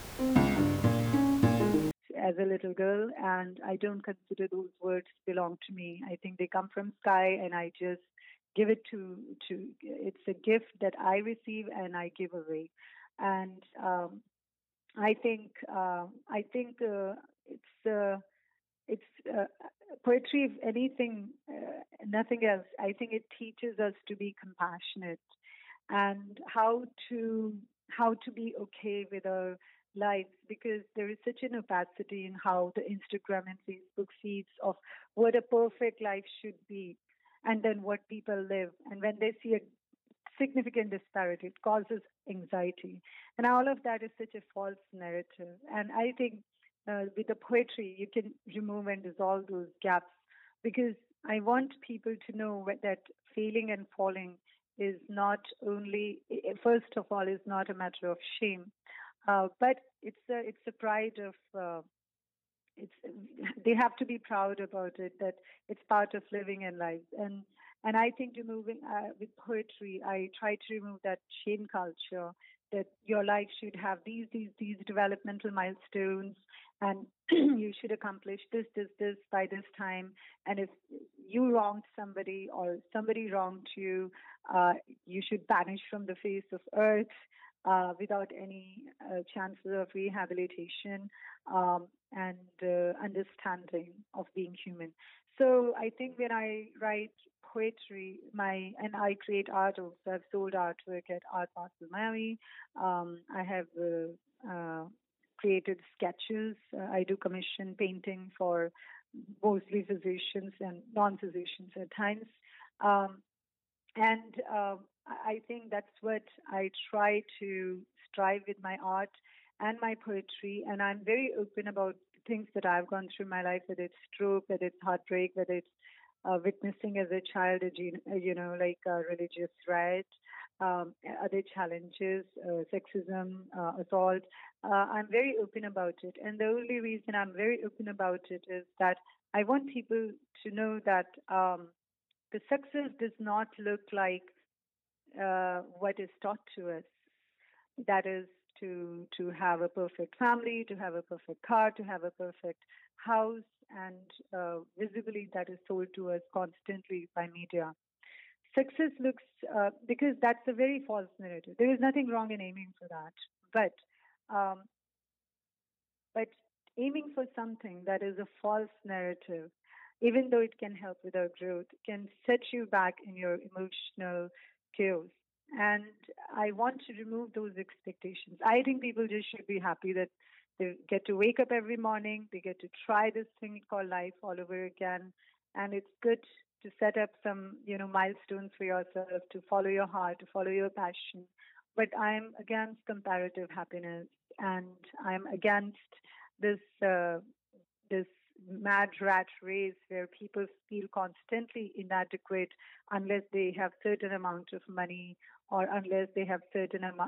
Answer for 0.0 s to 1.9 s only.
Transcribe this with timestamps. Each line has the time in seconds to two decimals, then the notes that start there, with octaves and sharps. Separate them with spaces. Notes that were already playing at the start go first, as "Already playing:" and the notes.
0.19 C4
0.36 C#2
0.56 G2
0.84 A#2
1.13 C#4
1.43 A#2
1.60 G#3
1.73 D#3